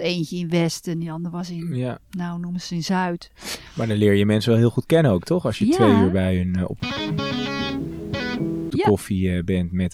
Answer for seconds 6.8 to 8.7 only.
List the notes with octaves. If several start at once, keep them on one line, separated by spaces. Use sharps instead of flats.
B3
C#4
G#3 D#4
C#3 C#4
B3
G#3
C#4
D#2
E3
G#3
C#4
G#3 B3
E3